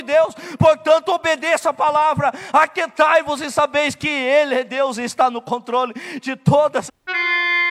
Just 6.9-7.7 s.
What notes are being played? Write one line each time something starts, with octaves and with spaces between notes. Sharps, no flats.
F#4
F4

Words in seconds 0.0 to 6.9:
Deus, portanto, obedeça a palavra, aquietai-vos e sabeis que Ele é Deus e está no controle de todas